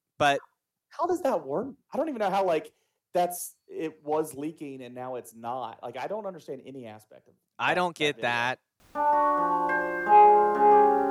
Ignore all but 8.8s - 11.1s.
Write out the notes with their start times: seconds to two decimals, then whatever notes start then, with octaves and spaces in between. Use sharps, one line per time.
8.95 D4
9.13 F#4
9.37 F3
9.69 C5
10.06 G#3
10.28 F4
10.55 C#3
10.71 G4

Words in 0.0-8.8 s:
But How does that work? I don't even know how like that's it was leaking and now it's not. Like I don't understand any aspect of. It. I don't get that.